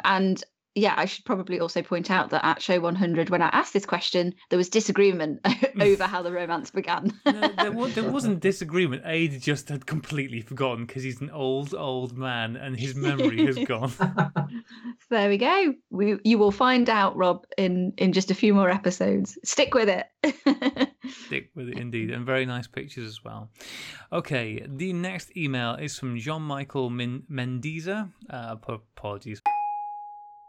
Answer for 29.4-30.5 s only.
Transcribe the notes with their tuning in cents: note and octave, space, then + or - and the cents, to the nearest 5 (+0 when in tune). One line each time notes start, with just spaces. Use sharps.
G#5 -5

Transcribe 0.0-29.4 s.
and yeah, I should probably also point out that at show 100, when I asked this question, there was disagreement over how the romance began. No, there, was, there wasn't disagreement. Ade just had completely forgotten because he's an old, old man and his memory has gone. So there we go. We, you will find out, Rob, in in just a few more episodes. Stick with it. Stick with it indeed, and very nice pictures as well. Okay, the next email is from Jean Michael Min- Mendiza. Uh, ap- apologies